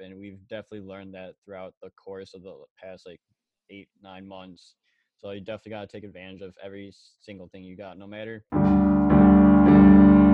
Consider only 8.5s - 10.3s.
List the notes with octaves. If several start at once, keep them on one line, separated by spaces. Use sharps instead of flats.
D2 D3 G3
D2 D3 G3
D2 D3 G3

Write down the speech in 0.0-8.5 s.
And we've definitely learned that throughout the course of the past like eight nine months. So you definitely got to take advantage of every single thing you got, no matter